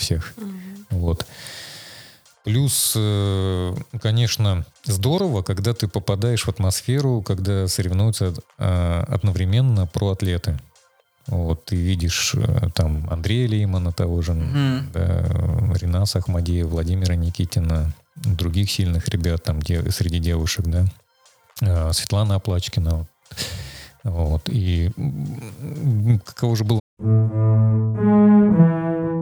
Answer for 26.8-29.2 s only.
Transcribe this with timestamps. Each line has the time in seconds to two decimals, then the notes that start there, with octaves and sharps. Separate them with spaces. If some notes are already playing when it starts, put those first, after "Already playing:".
27.01 A2
27.31 A2
27.96 G#3
28.52 E3